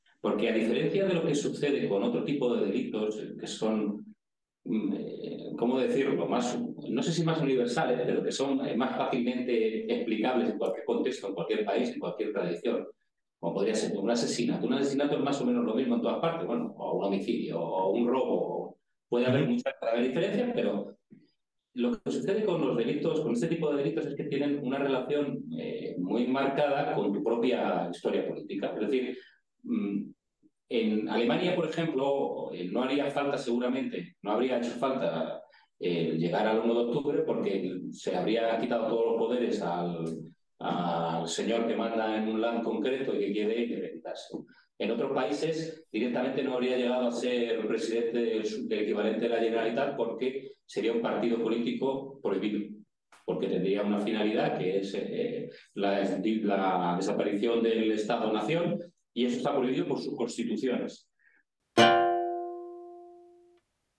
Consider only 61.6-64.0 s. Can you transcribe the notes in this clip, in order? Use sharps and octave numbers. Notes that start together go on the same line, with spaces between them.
F4 B4 D5 D#5 F5 G5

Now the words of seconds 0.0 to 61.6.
porque a diferencia de lo que sucede con otro tipo de delitos que son, mm, eh, ¿cómo decirlo?, más, no sé si más universales, pero que son eh, más fácilmente explicables en cualquier contexto, en cualquier país, en cualquier tradición como podría ser un asesinato. Un asesinato es más o menos lo mismo en todas partes, bueno, o un homicidio, o un robo. Puede haber muchas diferencias, pero lo que sucede con los delitos, con este tipo de delitos, es que tienen una relación eh, muy marcada con tu propia historia política. Es decir, mm, en Alemania, por ejemplo, eh, no haría falta seguramente, no habría hecho falta eh, llegar al 1 de octubre porque se habría quitado todos los poderes al, al señor que manda en un land concreto y que quiere evitarse. En otros países directamente no habría llegado a ser presidente del, equivalente de la Generalitat porque sería un partido político prohibido, porque tendría una finalidad que es eh, la, desaparición del Estado-nación y eso está prohibido por sus constituciones.